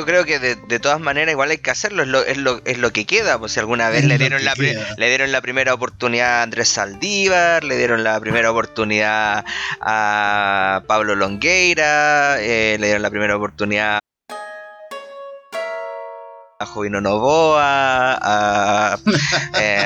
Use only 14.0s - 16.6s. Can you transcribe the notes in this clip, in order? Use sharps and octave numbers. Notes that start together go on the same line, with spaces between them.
D#5 G#5
C#5
A#4 C#5 E5